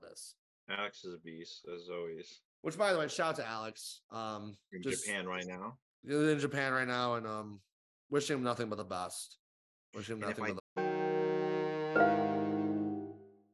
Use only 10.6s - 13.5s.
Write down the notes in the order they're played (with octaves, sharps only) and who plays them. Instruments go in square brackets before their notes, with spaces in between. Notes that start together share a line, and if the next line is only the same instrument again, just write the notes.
[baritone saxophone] D#3 [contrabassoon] F#3 [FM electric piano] A#4 G5
[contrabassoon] G#2 [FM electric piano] E4 G4 F#5 [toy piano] B4 F5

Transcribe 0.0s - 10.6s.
this. Alex is a beast as always. Which, by the way, shout out to Alex. Um, In just Japan right now. in Japan right now, and um, wishing him nothing but the best. Wishing him And if nothing I but